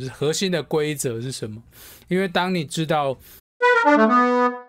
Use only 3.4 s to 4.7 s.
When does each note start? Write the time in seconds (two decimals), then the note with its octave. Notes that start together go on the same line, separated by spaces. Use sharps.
3.62 B4
3.74 A#4
3.85 D4
3.97 A3
4.08 B3